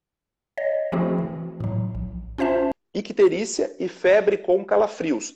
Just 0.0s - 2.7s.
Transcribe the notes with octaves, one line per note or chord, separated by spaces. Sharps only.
C#5 D#5
F3 A3 C4 E4 F#4 G#4
E3
A2 F#3
A#1
C#4 F4 C5 E5 A5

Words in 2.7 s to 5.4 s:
icterícia e febre com calafrios.